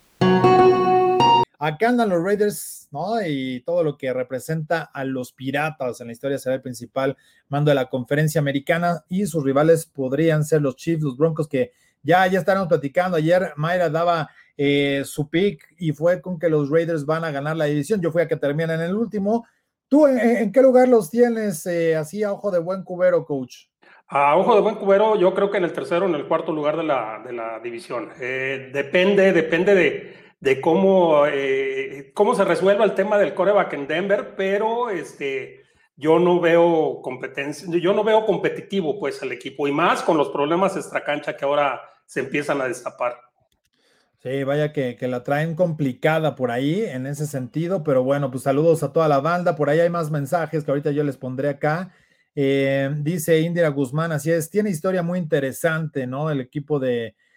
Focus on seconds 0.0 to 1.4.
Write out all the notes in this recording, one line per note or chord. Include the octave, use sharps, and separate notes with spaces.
F#3
F#4
F#4
A#5